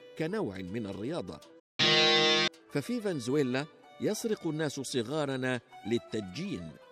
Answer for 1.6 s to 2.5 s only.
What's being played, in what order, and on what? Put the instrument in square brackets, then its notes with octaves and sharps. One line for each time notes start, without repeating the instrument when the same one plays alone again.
[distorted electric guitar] D#3 [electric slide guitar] G#3 F4 A#4 D#5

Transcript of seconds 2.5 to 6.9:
ففي فنزويلا يسرق الناس صغارنا للتدجين